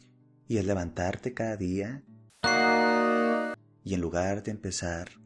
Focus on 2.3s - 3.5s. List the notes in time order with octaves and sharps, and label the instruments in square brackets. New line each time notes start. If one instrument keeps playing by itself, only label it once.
[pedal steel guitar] A#3 F#4 [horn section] D#4 D5 D#5 [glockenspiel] F#6 C7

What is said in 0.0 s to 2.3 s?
Y es levantarte cada día